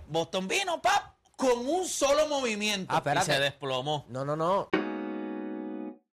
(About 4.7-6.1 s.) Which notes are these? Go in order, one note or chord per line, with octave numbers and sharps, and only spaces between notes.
G#3 A#3 B3 C#4 D#4 F#4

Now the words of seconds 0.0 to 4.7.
Boston vino, pap, con un solo movimiento. Ah, Y se desplomó No, no, no.